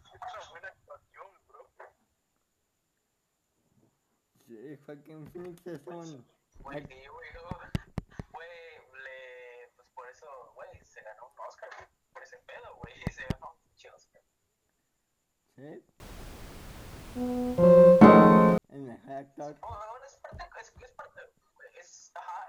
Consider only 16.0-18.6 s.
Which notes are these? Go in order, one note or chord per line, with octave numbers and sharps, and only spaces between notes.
B3
F3 F#3 C5
D#3 F3 G#3 A3 C#4 C5 F#5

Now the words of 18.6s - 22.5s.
el mejor actor No, no, es parte, es, es parte, es, ajá,